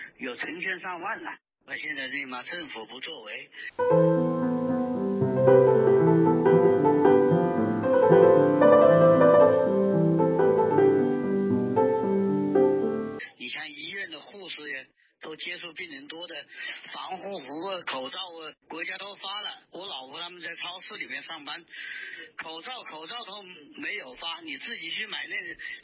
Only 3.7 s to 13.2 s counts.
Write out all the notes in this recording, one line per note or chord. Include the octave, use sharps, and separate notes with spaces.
B4
E3 A4 C5
B3
B3
B3
G3
C3
C5
C4 G4 B4
A4
A3
G4
E3
A4
B3 A4
G4 B4
F3
G4
D3
A4
B3 G4 B4
F3
A2
C4 C5
B4
A4
F3 G4 B4
A4 C5
D3
A3 B4 D5
D5
C5 E5
E3
C5 E5
C4
B4 D5
D5
C4 A4 C5
G3
E3
C4 A4
G4 B4
A3
A4
D3 A4
G4
B3
G3
B2
C4 A4
G3
D3
C4 G4
A3